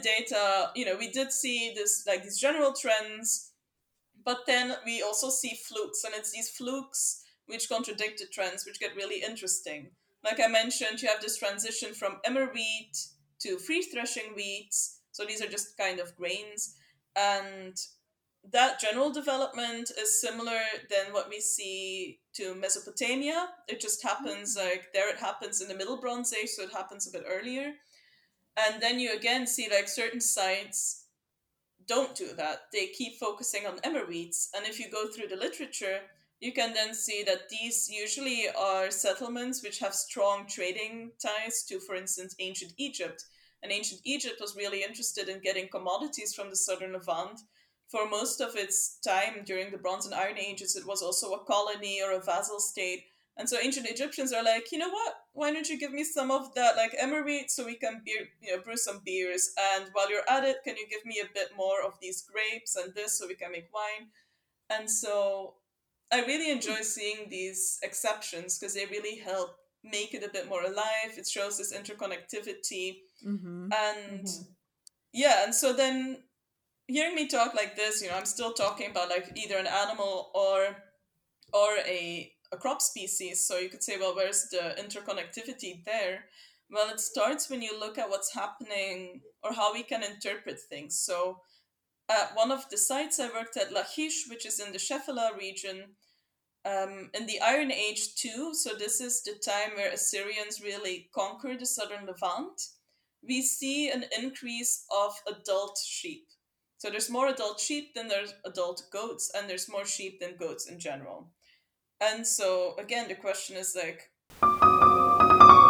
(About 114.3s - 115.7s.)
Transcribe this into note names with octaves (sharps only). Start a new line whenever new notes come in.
D6
D#6
D6
D#6
D#6
D6
C#6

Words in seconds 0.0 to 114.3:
data, you know, we did see this like these general trends, but then we also see flukes, and it's these flukes which contradict the trends, which get really interesting. Like I mentioned, you have this transition from emmer wheat to free threshing wheats. So these are just kind of grains. And that general development is similar than what we see to Mesopotamia. It just happens mm-hmm. like there it happens in the Middle Bronze Age, so it happens a bit earlier. And then you again see like certain sites don't do that. They keep focusing on emmer wheats. And if you go through the literature, you can then see that these usually are settlements which have strong trading ties to, for instance, ancient Egypt. And ancient Egypt was really interested in getting commodities from the southern Levant. For most of its time during the Bronze and Iron Ages, it was also a colony or a vassal state. And so ancient Egyptians are like, you know what? Why don't you give me some of that like wheat so we can beer, you know, brew some beers? And while you're at it, can you give me a bit more of these grapes and this so we can make wine? And so I really enjoy seeing these exceptions because they really help make it a bit more alive. It shows this interconnectivity. Mm-hmm. And Mhm. yeah, and so then hearing me talk like this, you know, I'm still talking about like either an animal or or a a crop species. So you could say, well, where's the interconnectivity there? Well, it starts when you look at what's happening or how we can interpret things. So one of the sites I worked at, Lachish, which is in the Shephelah region, um, in the Iron Age too, so this is the time where Assyrians really conquered the southern Levant, we see an increase of adult sheep. So there's more adult sheep than there's adult goats, and there's more sheep than goats in general. And so again, the question is like,